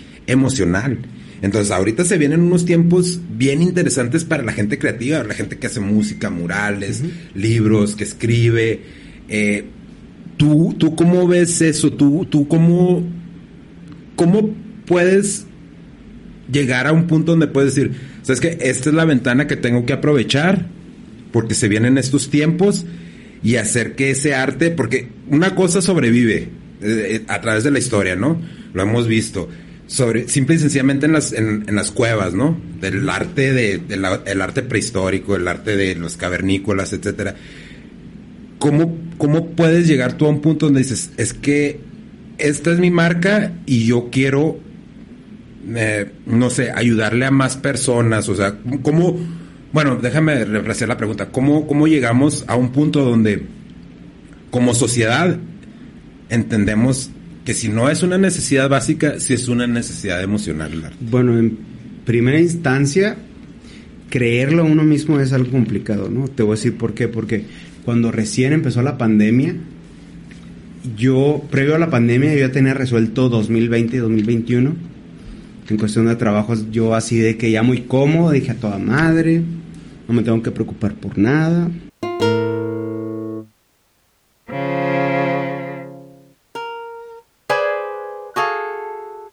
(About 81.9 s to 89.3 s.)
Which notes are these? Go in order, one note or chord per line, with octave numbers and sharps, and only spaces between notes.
F4
A2 A#4
C#3 F3
A#4
G#4 B4 C5 D5 G#5
F#4 G#4 A4 F5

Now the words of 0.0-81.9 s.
emocional. Entonces, ahorita se vienen unos tiempos bien interesantes para la gente creativa, la gente que hace música, murales, libros, que escribe. Eh, ¿tú, ¿Tú cómo ves eso? ¿Tú, tú cómo, cómo puedes llegar a un punto donde puedes decir, sabes que esta es la ventana que tengo que aprovechar porque se vienen estos tiempos y hacer que ese arte, porque una cosa sobrevive eh, eh, a través de la historia, ¿no? Lo hemos visto. sobre, simple y sencillamente en las, en, las cuevas, ¿no? Del arte de, el arte prehistórico, el arte de los cavernícolas, etcétera. ¿Cómo, ¿Cómo puedes llegar tú a un punto donde dices, es que esta es mi marca y yo quiero, eh, no sé, ayudarle a más personas? O sea, ¿cómo, bueno, déjame refrescar la pregunta, ¿cómo, cómo llegamos a un punto donde como sociedad entendemos que si no es una necesidad básica, si es una necesidad emocional Bueno, en primera instancia, creerlo uno mismo es algo complicado, ¿no? Te voy a decir por qué. Porque cuando recién empezó la pandemia, yo, previo a la pandemia, yo ya tenía resuelto 2020 y 2021. En cuestión de trabajos, yo así de que ya muy cómodo, dije a toda madre, no me tengo que preocupar por nada,